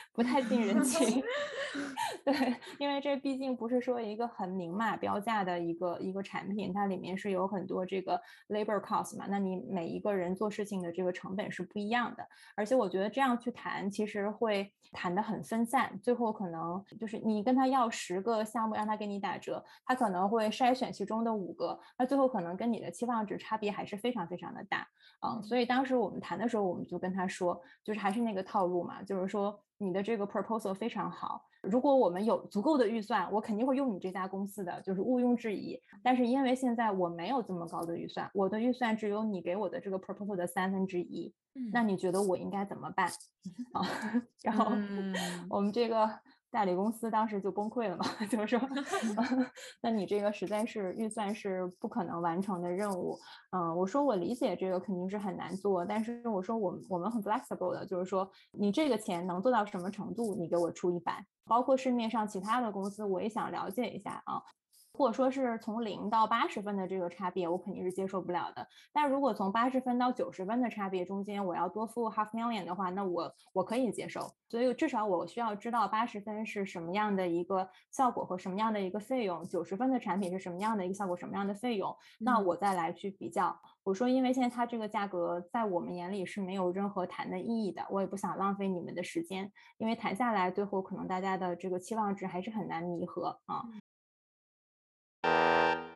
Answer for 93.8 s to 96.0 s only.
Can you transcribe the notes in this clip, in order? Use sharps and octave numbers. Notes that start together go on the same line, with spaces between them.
E2 A#4 G5 A5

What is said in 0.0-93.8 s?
不太近人情。对，因为这毕竟不是说一个很明码标价的一个一个产品，它里面是有很多这个 labor cost 嘛，那你每一个人做事情的这个成本是不一样的。而且我觉得这样去谈，其实会谈得很分散，最后可能就是你跟他要十个项目让他给你打折，他。可能会筛选其中的五个，那最后可能跟你的期望值差别还是非常非常的大，嗯，所以当时我们谈的时候，我们就跟他说，就是还是那个套路嘛，就是说你的这个 proposal 非常好，如果我们有足够的预算，我肯定会用你这家公司的，就是毋庸置疑。但是因为现在我没有这么高的预算，我的预算只有你给我的这个 proposal 的三分之一，那你觉得我应该怎么办？啊，然后我们这个。代理公司当时就崩溃了嘛， 就是说，那你这个实在是预算是不可能完成的任务。嗯，我说我理解这个肯定是很难做，但是我说我我们很 flexible 的，就是说你这个钱能做到什么程度，你给我出一百。包括市面上其他的公司，我也想了解一下啊。或者说是从零到八十分的这个差别，我肯定是接受不了的。但如果从八十分到九十分的差别中间，我要多付 half million 的话，那我我可以接受。所以至少我需要知道八十分是什么样的一个效果和什么样的一个费用，九十分的产品是什么样的一个效果，什么样的费用，那我再来去比较。我说，因为现在它这个价格在我们眼里是没有任何谈的意义的，我也不想浪费你们的时间，因为谈下来最后可能大家的这个期望值还是很难弥合啊。